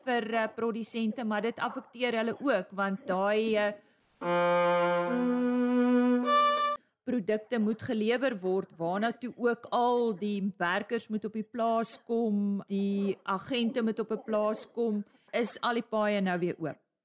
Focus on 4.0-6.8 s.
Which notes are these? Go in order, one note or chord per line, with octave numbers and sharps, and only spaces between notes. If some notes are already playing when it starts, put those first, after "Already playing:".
F3
B3
D5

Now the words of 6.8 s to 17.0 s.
produkte moet gelewer word waarna toe ook al die werkers moet op die plaas kom, die agente moet op 'n plaas kom, is al die paaie nou weer oop.